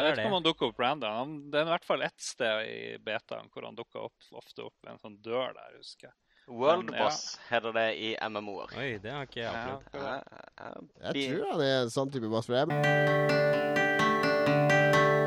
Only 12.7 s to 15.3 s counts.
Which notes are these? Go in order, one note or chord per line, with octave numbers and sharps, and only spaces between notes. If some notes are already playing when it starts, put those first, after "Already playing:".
Already playing: D3 A3 D4
G4
A3
D4
D3
G4
A3
D4
D3
G4
A3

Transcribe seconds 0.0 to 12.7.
vet det ikke om han dukker opp random. Det er i hvert fall ett sted i betaen hvor han dukker opp, ofte opp en sånn dør der, husker jeg. World ja. Boss heter det i MMO-er. Oi, det har ikke jeg opplevd. det var- Jeg tror han er en sånn type boss, for jeg